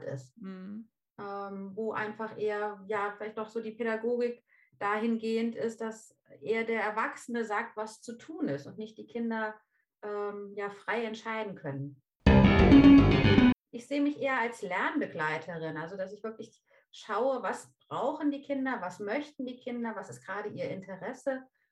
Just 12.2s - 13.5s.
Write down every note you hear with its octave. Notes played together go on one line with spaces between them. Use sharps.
C2
D#2
F#1
C#4
C#4
G1
C3
G2
B3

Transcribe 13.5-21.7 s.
Ich sehe mich eher als Lernbegleiterin, also dass ich wirklich schaue, was brauchen die Kinder, was möchten die Kinder, was ist gerade ihr Interesse.